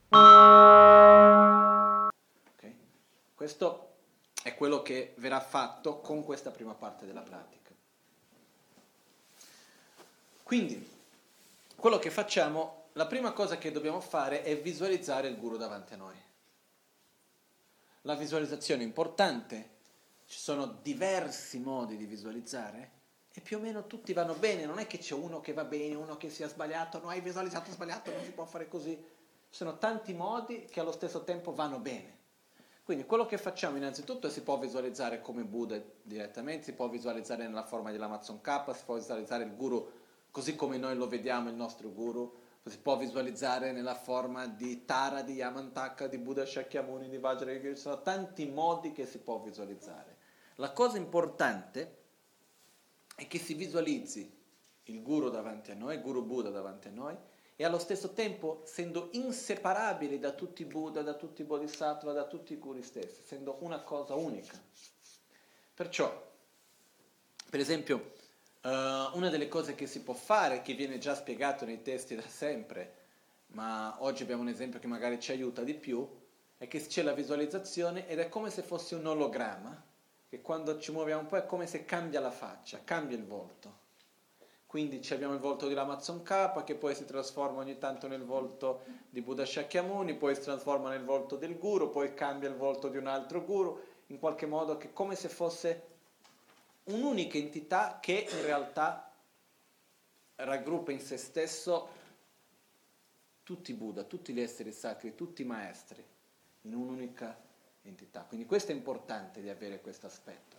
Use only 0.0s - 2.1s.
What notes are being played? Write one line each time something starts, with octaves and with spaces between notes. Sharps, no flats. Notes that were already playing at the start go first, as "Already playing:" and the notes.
G#3 C#6 E6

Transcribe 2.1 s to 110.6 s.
Okay? Questo è quello che verrà fatto con questa prima parte della pratica. Quindi, quello che facciamo, la prima cosa che dobbiamo fare è visualizzare il guru davanti a noi. La visualizzazione è importante, ci sono diversi modi di visualizzare e più o meno tutti vanno bene, non è che c'è uno che va bene, uno che sia sbagliato, no hai visualizzato sbagliato, non si può fare così. Ci sono tanti modi che allo stesso tempo vanno bene. Quindi quello che facciamo innanzitutto è si può visualizzare come Buddha direttamente, si può visualizzare nella forma dell'Amazon K, si può visualizzare il guru così come noi lo vediamo il nostro guru, si può visualizzare nella forma di Tara, di Yamantaka, di Buddha Shakyamuni, di Vajrayana, ci sono tanti modi che si può visualizzare. La cosa importante è che si visualizzi il guru davanti a noi, il guru Buddha davanti a noi, e allo stesso tempo essendo inseparabili da tutti i Buddha, da tutti i Bodhisattva, da tutti i Guru stessi, essendo una cosa unica. Perciò, per esempio, uh, una delle cose che si può fare, che viene già spiegato nei testi da sempre, ma oggi abbiamo un esempio che magari ci aiuta di più, è che c'è la visualizzazione ed è come se fosse un ologramma, che quando ci muoviamo un po' è come se cambia la faccia, cambia il volto. Quindi abbiamo il volto di Ramazon K che poi si trasforma ogni tanto nel volto di Buddha Shakyamuni, poi si trasforma nel volto del guru, poi cambia il volto di un altro guru, in qualche modo che è come se fosse un'unica entità che in realtà raggruppa in se stesso tutti i Buddha, tutti gli esseri sacri, tutti i maestri, in un'unica entità. Quindi questo è importante di avere questo aspetto.